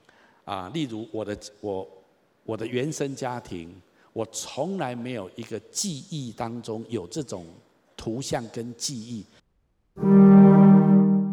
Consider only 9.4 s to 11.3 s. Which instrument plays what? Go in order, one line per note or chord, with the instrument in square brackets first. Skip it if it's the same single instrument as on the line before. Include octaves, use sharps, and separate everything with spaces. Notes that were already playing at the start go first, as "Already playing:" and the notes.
[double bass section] D#3 G3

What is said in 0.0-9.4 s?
啊。例如我的我我的原生家庭，我从来没有一个记忆当中有这种图像跟记忆，